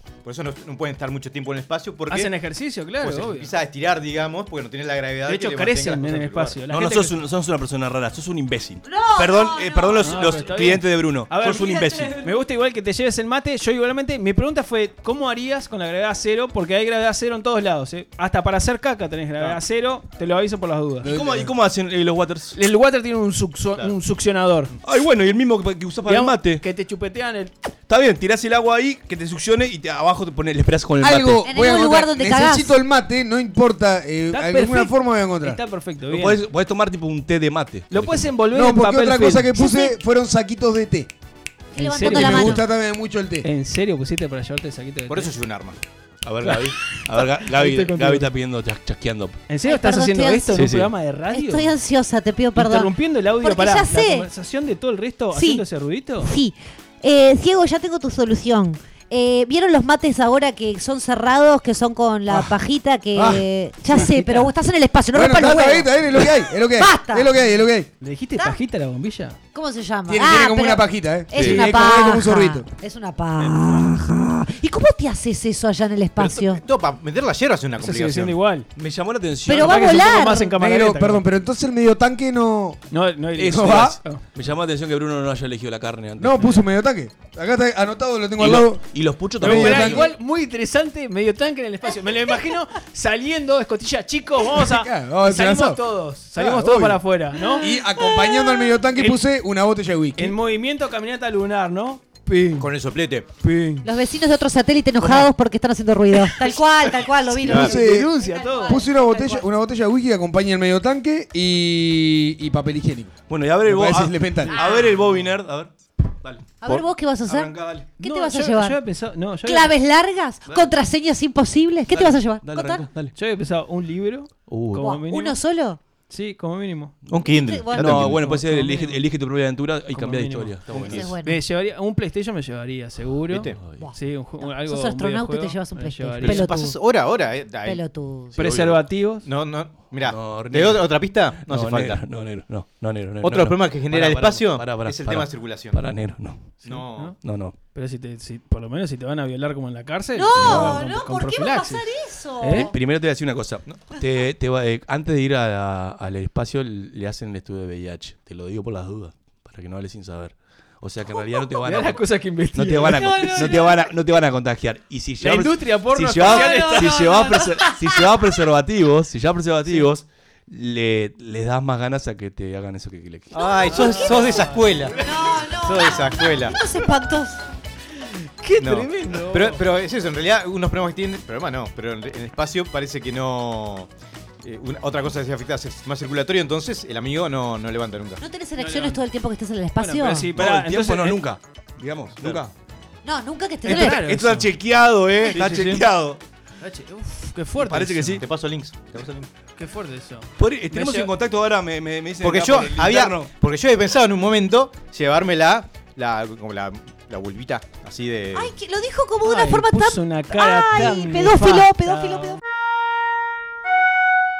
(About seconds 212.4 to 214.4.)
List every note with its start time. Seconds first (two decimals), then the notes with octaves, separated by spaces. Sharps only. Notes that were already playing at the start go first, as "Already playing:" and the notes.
212.44 A#4
213.65 F#5